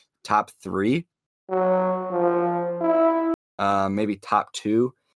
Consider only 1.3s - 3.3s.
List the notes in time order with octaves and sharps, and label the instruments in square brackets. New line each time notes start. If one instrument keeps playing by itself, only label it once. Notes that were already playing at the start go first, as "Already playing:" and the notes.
[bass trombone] F#3
F3
E4